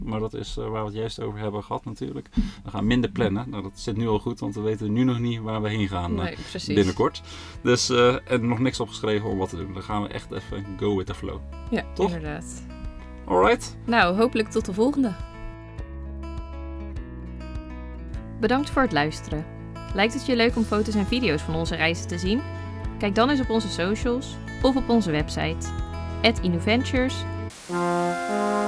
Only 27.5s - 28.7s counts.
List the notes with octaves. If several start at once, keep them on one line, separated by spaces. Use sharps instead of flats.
F3 C4 F4 C5 F5
G#3